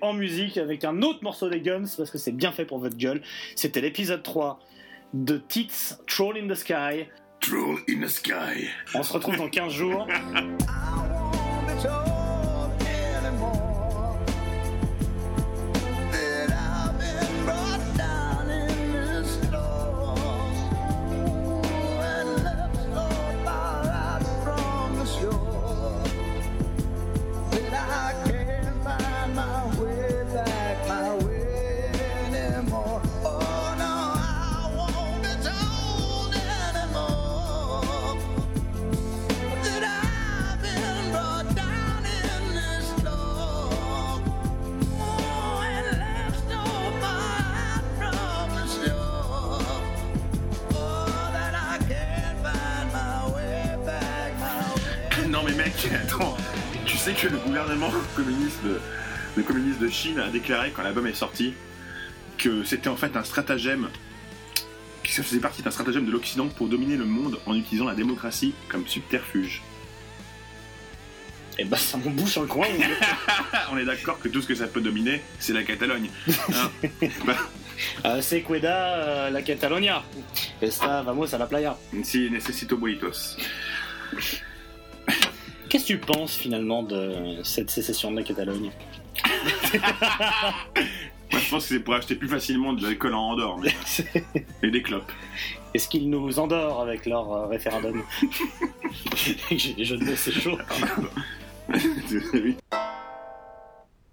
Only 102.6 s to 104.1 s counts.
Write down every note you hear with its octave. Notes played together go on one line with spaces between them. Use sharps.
D#3 A3 C4 E5 A#5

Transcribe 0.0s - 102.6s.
en musique avec un autre morceau des Guns parce que c'est bien fait pour votre gueule. C'était l'épisode 3 de Tits Troll in the Sky. Troll in the Sky. On se retrouve dans 15 jours. gouvernement communiste de, le communiste de Chine a déclaré quand l'album est sorti que c'était en fait un stratagème que ça faisait partie d'un stratagème de l'Occident pour dominer le monde en utilisant la démocratie comme subterfuge. Et bah ça m'embouche un coin. On est d'accord que tout ce que ça peut dominer, c'est la Catalogne. Hein Bah, Euh, c'est Cueda, euh, la Catalonia. Esta, vamos a la playa. si necesito buitos. Que tu penses finalement de cette sécession de la Catalogne? Moi, je pense que c'est pour acheter plus facilement de l'alcool en Andorre mais- et des clopes. Est-ce qu'ils nous endorent avec leur euh, référendum? J'ai des jeux de mots, c'est chaud. Oui,